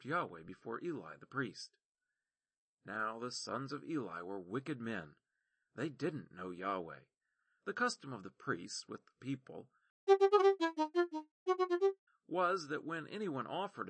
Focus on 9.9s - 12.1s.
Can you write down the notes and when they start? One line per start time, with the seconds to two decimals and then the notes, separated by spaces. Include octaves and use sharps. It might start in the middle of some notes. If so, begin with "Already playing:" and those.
10.08 G4
10.20 G4
10.32 G#4
10.38 F#4
10.43 G4
10.60 E4
10.77 D#4
10.95 F4
11.12 D#4
11.47 F#4
11.58 F#4
11.69 F4
11.81 G4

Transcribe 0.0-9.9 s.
Yahweh before Eli the priest. Now the sons of Eli were wicked men. They didn't know Yahweh. The custom of the priests with the people